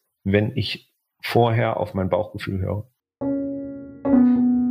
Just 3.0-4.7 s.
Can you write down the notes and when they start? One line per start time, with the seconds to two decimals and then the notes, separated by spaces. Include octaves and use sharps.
3.21 C#4
4.05 C#4
4.12 B3
4.36 B3